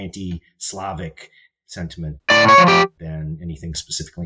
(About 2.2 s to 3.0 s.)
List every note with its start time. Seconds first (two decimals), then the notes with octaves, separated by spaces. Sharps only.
2.30 A2 D5
2.48 C#5
2.58 F3
2.68 G4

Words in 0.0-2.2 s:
anti-Slavic sentiment